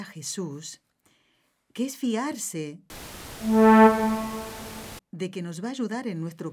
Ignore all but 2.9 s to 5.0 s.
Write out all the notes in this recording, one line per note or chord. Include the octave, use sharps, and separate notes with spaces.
A3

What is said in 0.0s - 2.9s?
a Jesús, que es fiarse